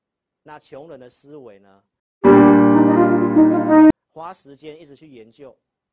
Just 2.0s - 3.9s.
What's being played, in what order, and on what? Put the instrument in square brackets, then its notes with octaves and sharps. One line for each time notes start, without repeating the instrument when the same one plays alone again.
[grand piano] A#2 G3 D4 [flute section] G4
[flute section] D#4
D#4
F4
F4
D#4
F4
D#4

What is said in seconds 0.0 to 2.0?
那穷人的思维呢？